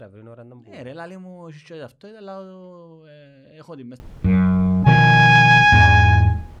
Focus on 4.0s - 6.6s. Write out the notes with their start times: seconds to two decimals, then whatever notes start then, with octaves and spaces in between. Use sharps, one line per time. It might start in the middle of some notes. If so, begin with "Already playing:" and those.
4.24 F#2
4.86 B2 D#3 F3 G#5
5.72 E2 G#2